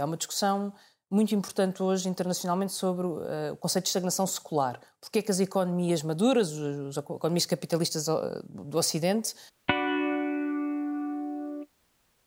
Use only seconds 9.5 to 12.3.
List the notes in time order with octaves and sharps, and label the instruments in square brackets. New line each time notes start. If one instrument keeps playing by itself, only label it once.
[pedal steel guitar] D4 F#4 D5 F#5 B5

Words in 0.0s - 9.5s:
Há uma discussão muito importante hoje internacionalmente sobre uh, o conceito de estagnação secular. Porque é que as economias maduras, as economias capitalistas do Ocidente,